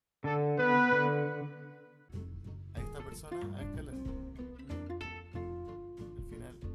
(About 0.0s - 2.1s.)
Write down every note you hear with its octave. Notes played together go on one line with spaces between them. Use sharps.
D3 A4
B3 B4
D3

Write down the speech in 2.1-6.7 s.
a esta persona a escalar. Al final,